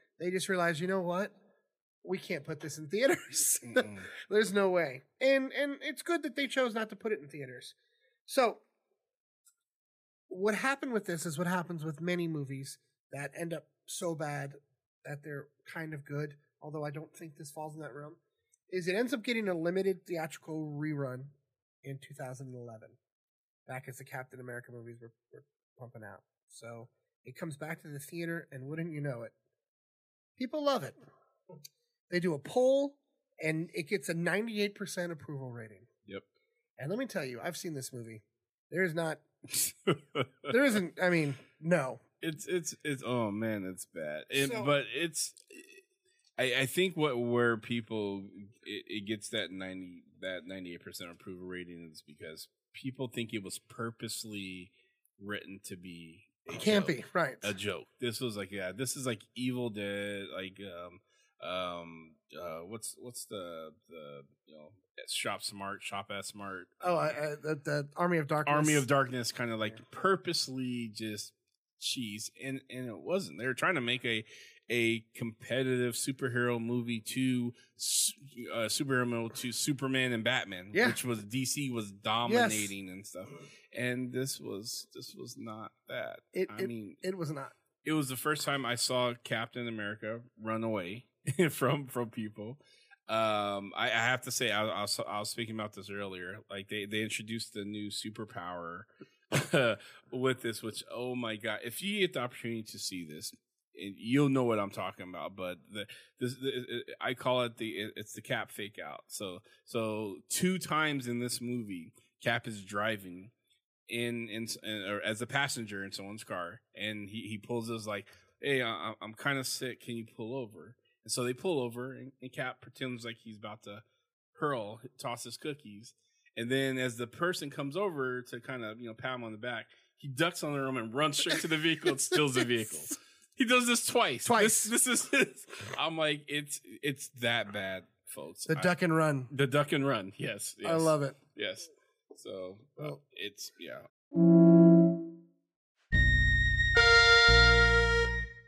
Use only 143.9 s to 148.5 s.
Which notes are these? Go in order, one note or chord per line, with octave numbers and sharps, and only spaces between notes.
F3 C#4 E4
F#1 B1 A#6
A#4 F5
A#1